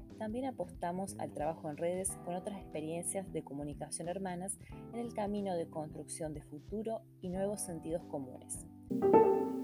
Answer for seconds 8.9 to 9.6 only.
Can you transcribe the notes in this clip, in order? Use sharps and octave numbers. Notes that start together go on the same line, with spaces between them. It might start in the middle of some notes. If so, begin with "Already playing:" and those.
Already playing: C3 G3 A#3
G4
A4
G4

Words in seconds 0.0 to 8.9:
también apostamos al trabajo en redes con otras experiencias de comunicación hermanas en el camino de construcción de futuro y nuevos sentidos comunes,